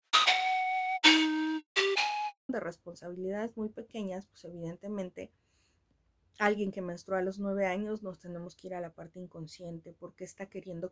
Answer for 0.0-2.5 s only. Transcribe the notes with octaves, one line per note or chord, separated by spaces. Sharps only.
D#6
F#5
D#4
G4
G#5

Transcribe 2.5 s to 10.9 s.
de responsabilidades muy pequeñas, pues evidentemente alguien que menstrua a los nueve años nos tenemos que ir a la parte inconsciente porque está queriendo